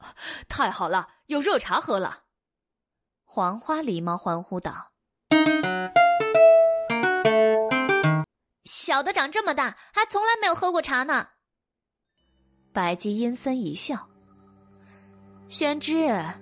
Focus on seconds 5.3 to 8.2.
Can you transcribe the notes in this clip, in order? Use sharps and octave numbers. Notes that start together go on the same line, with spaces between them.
D#4
D#4
F#3
F5
A4
E5
A#3
F#4
A3
C4
G4
D#3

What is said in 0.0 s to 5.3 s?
：“太好了，有热茶喝了。”黄花狸猫欢呼道